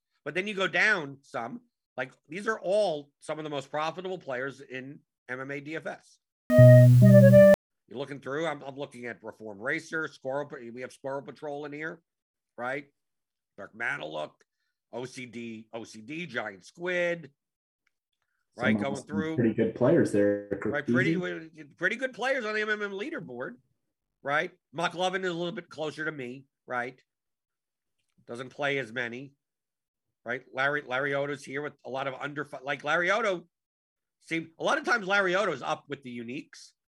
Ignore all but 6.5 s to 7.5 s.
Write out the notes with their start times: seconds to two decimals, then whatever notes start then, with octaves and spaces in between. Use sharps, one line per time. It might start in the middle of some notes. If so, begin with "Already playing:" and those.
Already playing: B3 D#5
6.58 B2
7.02 G3 D#5
7.12 D5
7.21 C#5
7.31 D5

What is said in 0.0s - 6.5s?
But then you go down some like these are all some of the most profitable players in MMA DFS.